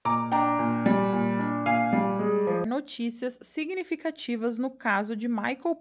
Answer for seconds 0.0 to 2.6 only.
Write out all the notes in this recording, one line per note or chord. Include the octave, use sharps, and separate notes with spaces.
A#2 A#5 D6
D4 G5 A#5
A#2
G3
A#2
D4
A#2 F5 G#5
G3
G#3
F3